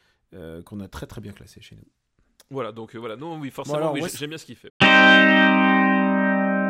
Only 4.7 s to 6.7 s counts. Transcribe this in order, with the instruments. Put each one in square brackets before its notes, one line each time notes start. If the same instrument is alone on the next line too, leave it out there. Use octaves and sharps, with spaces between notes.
[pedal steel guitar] G3 C4 D#4 G4 C5